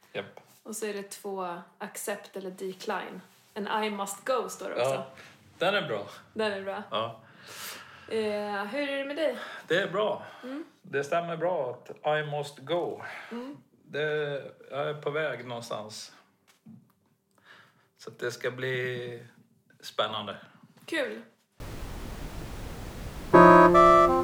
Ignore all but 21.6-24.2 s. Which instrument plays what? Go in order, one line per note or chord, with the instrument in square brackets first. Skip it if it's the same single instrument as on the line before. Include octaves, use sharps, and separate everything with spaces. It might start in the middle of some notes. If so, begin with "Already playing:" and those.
[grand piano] F3 [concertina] D#4 E4 C#5
[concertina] D5 E5
C4